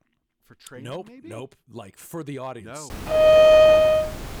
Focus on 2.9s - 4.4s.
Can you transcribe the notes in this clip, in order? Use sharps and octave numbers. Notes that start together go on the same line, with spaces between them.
D#5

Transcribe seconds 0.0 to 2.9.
for training. nope, maybe? nope. Like for the audience.